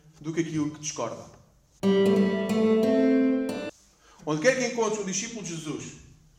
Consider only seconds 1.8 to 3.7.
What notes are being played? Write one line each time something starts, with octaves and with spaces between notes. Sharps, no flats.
G3
A3
G3
A3
C4
D4